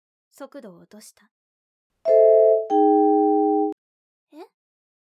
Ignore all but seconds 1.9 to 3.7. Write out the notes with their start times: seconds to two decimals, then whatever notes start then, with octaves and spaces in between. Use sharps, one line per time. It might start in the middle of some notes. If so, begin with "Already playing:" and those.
2.05 A4 C5 D#5 E5
2.70 D#4 G#4 G5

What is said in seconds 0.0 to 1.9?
速度を落とした。